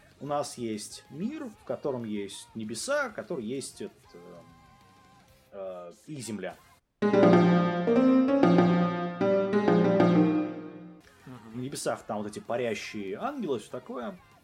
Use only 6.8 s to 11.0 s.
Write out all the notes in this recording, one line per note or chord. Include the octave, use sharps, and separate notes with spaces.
G#3
G3
F3
F3
A#3
C4
C#4
F3
F3
G3
G#3
F3
G3
F3
D#3